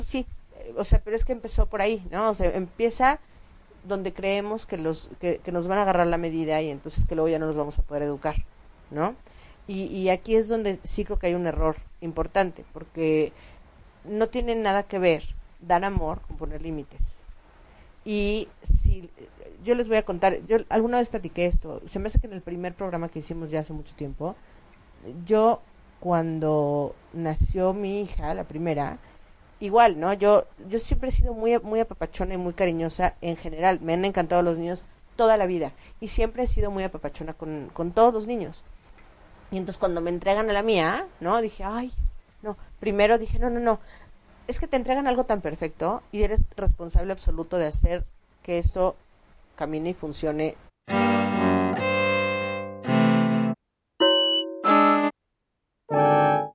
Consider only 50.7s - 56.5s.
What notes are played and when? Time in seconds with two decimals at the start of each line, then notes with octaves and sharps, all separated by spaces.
50.89 G2 G3 A#3
51.38 F#2
51.77 G2 C5
52.85 C3 E3 A3
54.00 E4 F#4 C#5 F#7
54.64 G#3 D4 E6
55.91 G#1 D3 A4 D5 G5 G#5